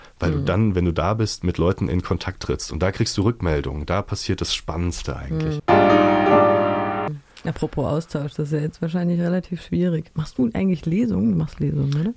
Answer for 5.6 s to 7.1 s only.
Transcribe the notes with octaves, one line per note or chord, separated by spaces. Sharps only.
A#1 G#2 G3 D4 F4
D#4
G4
A#1 G#2 G3 D4 F4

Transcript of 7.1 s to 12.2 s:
Mhm. Apropos Austausch, das ist ja jetzt wahrscheinlich relativ schwierig. Machst du eigentlich Lesungen? Du machst Lesungen, oder?